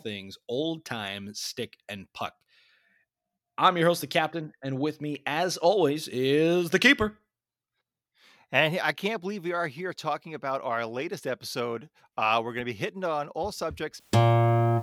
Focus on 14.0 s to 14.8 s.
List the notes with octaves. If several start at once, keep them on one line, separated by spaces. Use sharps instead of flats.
A#2